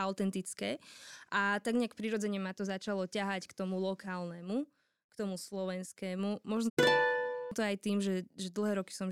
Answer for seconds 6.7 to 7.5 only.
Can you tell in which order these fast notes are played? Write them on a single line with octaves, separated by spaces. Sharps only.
B4 D5 A5